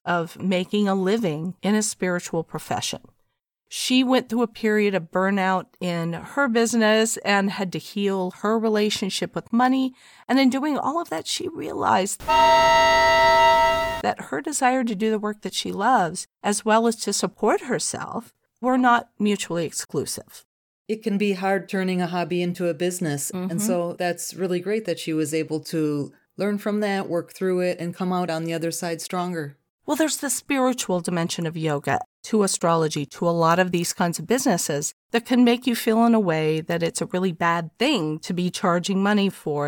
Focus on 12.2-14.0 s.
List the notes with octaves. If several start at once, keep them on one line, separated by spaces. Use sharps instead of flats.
E5 A#5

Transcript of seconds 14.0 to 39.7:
that her desire to do the work that she loves, as well as to support herself, were not mutually exclusive. It can be hard turning a hobby into a business. Mm-hmm. And so that's really great that she was able to learn from that, work through it, and come out on the other side stronger. Well, there's the spiritual dimension of yoga to astrology, to a lot of these kinds of businesses that can make you feel in a way that it's a really bad thing to be charging money for